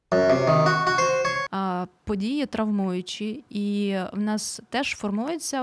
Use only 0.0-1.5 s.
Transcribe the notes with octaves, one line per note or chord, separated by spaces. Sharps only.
F#2
C3
D#3
F#4
F#4
C5
C#5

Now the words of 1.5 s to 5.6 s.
події травмуючі, і в нас теж формується.